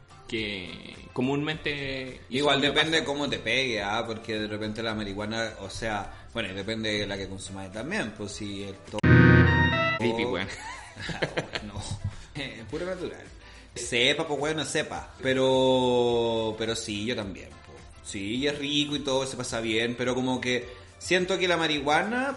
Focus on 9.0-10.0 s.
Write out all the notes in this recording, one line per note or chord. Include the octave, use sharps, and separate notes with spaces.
F2 B2 D#3
A#5
E5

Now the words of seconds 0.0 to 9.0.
que comúnmente... Igual depende cómo te pegue, ¿ah? porque de repente la marihuana, o sea, bueno, depende de la que consumas también, pues si el todo...